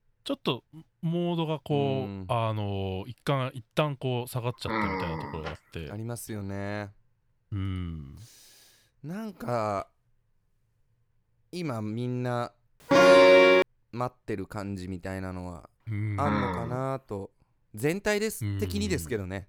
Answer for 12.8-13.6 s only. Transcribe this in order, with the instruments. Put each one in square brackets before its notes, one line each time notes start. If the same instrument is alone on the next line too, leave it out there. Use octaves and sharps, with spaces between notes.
[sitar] F#3 F4 [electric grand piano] C#4 [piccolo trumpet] A#4 [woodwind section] C#5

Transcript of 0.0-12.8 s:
ちょっとモードがこう、うん。あの一旦一旦こう下がっちゃったみたいなところがあって。ありますよね。うん。なんか今みんな